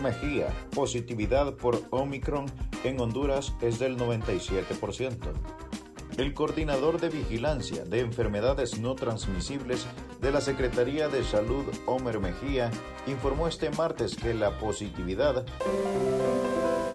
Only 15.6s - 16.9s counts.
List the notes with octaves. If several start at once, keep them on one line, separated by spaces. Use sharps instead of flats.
C5
G3 D5
F5
C3
E5
C5
B3 D5
C5
E4
B4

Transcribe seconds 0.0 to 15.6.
Mejía, positividad por Omicron en Honduras es del 97%. El coordinador de vigilancia de enfermedades no transmisibles de la Secretaría de Salud, Homer Mejía, informó este martes que la positividad